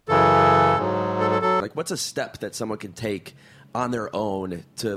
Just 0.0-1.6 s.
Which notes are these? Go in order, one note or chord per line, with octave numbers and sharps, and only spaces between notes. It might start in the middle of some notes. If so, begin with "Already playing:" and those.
F#2 C#3 E3 A4
G#2 F#3
A4
A4
F#3 A4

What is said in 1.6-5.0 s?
Like what's a step that someone can take on their own to